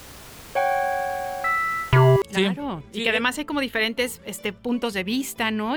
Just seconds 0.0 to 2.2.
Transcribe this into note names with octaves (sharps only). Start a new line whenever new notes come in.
C#5 F#5 G5
E6 B6
C3 G4 B5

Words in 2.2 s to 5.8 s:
Claro. Sí. Y que además hay como diferentes este, puntos de vista, ¿no?